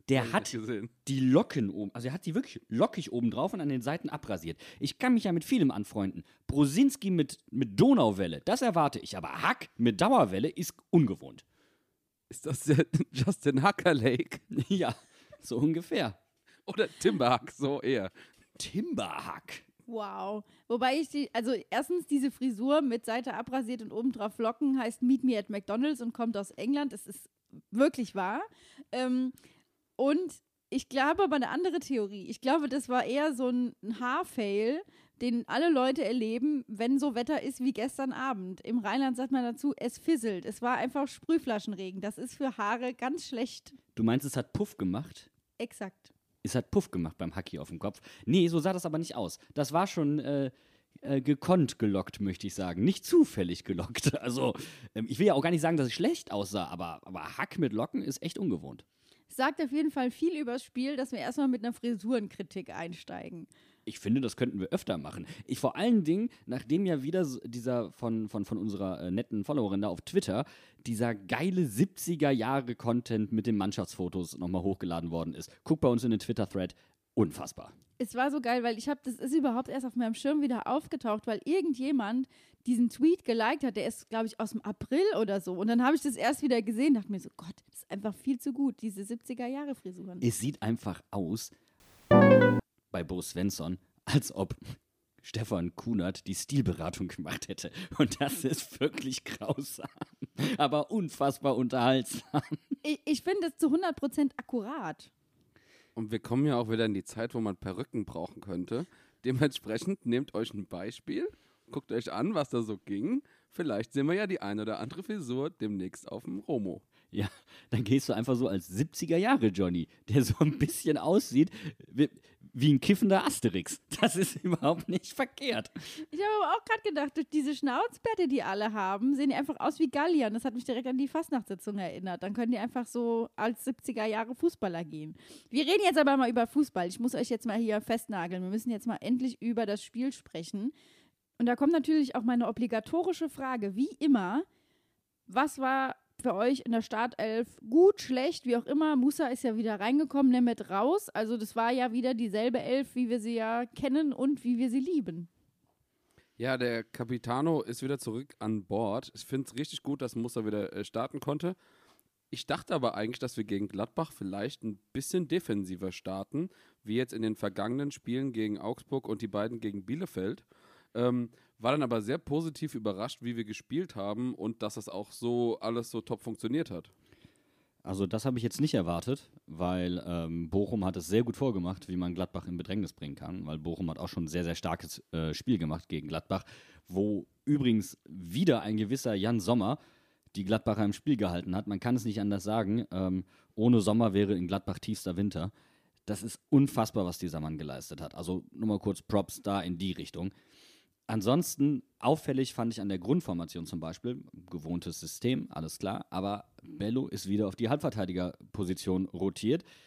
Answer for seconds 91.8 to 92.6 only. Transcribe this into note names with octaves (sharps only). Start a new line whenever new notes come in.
A#2 G3 B3 D4 D5
C#5
C5
B4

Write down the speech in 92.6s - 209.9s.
bei Bo Svensson, als ob Stefan Kunert die Stilberatung gemacht hätte. Und das ist wirklich grausam, aber unfassbar unterhaltsam. Ich, ich finde es zu 100% akkurat. Und wir kommen ja auch wieder in die Zeit, wo man Perücken brauchen könnte. Dementsprechend nehmt euch ein Beispiel, guckt euch an, was da so ging. Vielleicht sehen wir ja die eine oder andere Frisur demnächst auf dem Romo. Ja, dann gehst du einfach so als 70er Jahre Johnny, der so ein bisschen aussieht wie, wie ein kiffender Asterix. Das ist überhaupt nicht verkehrt. Ich habe aber auch gerade gedacht, durch diese Schnauzbärte, die alle haben, sehen die einfach aus wie Galliern. Das hat mich direkt an die Fastnachtssitzung erinnert. Dann können die einfach so als 70er Jahre Fußballer gehen. Wir reden jetzt aber mal über Fußball. Ich muss euch jetzt mal hier festnageln. Wir müssen jetzt mal endlich über das Spiel sprechen. Und da kommt natürlich auch meine obligatorische Frage, wie immer, was war für euch in der Startelf gut, schlecht, wie auch immer. Musa ist ja wieder reingekommen, Nemeth raus. Also das war ja wieder dieselbe Elf, wie wir sie ja kennen und wie wir sie lieben. Ja, der Capitano ist wieder zurück an Bord. Ich finde es richtig gut, dass Musa wieder äh, starten konnte. Ich dachte aber eigentlich, dass wir gegen Gladbach vielleicht ein bisschen defensiver starten, wie jetzt in den vergangenen Spielen gegen Augsburg und die beiden gegen Bielefeld. Ähm, war dann aber sehr positiv überrascht, wie wir gespielt haben und dass das auch so alles so top funktioniert hat. Also das habe ich jetzt nicht erwartet, weil ähm, Bochum hat es sehr gut vorgemacht, wie man Gladbach in Bedrängnis bringen kann, weil Bochum hat auch schon ein sehr, sehr starkes äh, Spiel gemacht gegen Gladbach, wo übrigens wieder ein gewisser Jan Sommer die Gladbacher im Spiel gehalten hat. Man kann es nicht anders sagen. Ähm, ohne Sommer wäre in Gladbach tiefster Winter. Das ist unfassbar, was dieser Mann geleistet hat. Also nur mal kurz Props da in die Richtung. Ansonsten auffällig fand ich an der Grundformation zum Beispiel, gewohntes System, alles klar, aber Bello ist wieder auf die Halbverteidigerposition rotiert,